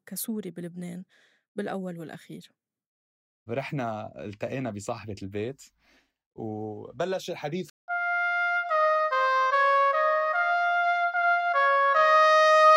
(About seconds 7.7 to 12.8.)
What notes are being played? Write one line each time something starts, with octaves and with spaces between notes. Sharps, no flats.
F5
D#5
C5
C#5
D#5
F5
F5
C#5
D#5